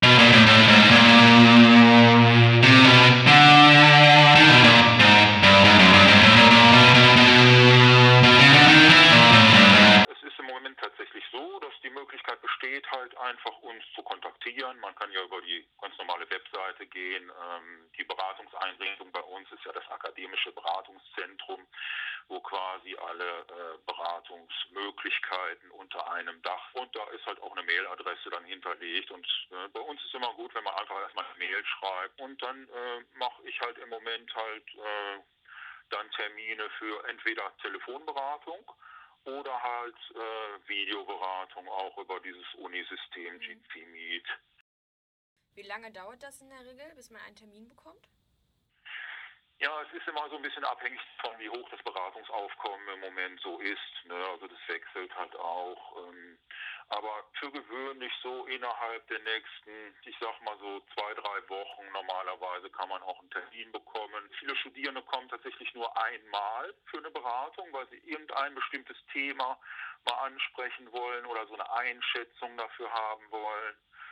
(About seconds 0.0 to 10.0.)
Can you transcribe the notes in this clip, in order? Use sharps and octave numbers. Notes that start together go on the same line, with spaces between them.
B2
A#2
A2
A2
G#2
A#2
C3
B2
D3
D#3
B2
A#2
G#2
G2
G#2
F#2
G2
G#2
A2
A#2
A#2
B2
B2
B2
B2
C#3
D3
D#3
E3
A#2
A2
G2
G#2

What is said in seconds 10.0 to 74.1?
es ist im Moment tatsächlich so, dass die Möglichkeit besteht, halt einfach uns zu kontaktieren. Man kann ja über die ganz normale Webseite gehen. Ähm, die Beratungseinrichtung bei uns ist ja das akademische Beratungszentrum, wo quasi alle äh, Beratungsmöglichkeiten unter einem Dach und da ist halt auch eine Mailadresse dann hinterlegt. Und äh, bei uns ist immer gut, wenn man einfach erstmal eine Mail schreibt und dann äh, mache ich halt im Moment halt äh, dann Termine für entweder Telefonberatung oder halt äh, Videoberatung auch über dieses Unisystem mhm. Meet. Wie lange dauert das in der Regel, bis man einen Termin bekommt? Ja, es ist immer so ein bisschen abhängig von, wie hoch das Beratungsaufkommen im Moment so ist. Ne? Also das wechselt halt auch. Ähm, aber für gewöhnlich so innerhalb der nächsten, ich sag mal so zwei, drei Wochen normalerweise kann man auch einen Termin bekommen. Viele Studierende kommen tatsächlich nur einmal für eine Beratung, weil sie irgendein bestimmtes Thema mal ansprechen wollen oder so eine Einschätzung dafür haben wollen.